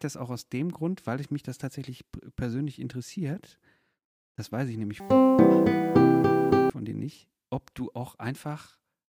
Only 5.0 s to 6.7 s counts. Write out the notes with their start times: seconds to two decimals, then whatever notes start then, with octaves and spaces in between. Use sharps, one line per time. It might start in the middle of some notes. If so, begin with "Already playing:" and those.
Already playing: G3
5.10 C4
5.38 E3 G3 B3
5.66 B3
5.95 C3 E3 G4
6.24 G4
6.52 G4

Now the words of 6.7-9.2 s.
von dir nicht, ob du auch einfach